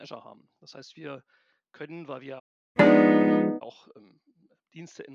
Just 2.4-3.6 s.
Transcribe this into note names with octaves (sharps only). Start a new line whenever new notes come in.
F3 G#3 B3 D4 D#4 D5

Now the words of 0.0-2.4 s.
Azure haben. Das heißt, wir können, weil wir